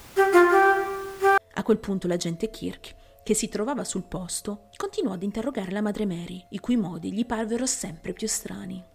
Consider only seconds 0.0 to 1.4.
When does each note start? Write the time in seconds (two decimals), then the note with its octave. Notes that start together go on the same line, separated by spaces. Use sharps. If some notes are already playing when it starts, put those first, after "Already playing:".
0.17 G4
0.33 F4
0.51 G4
1.21 G4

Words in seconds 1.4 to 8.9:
A quel punto l'agente Kirk, che si trovava sul posto, continuò ad interrogare la madre Mary, i cui modi gli parvero sempre più strani.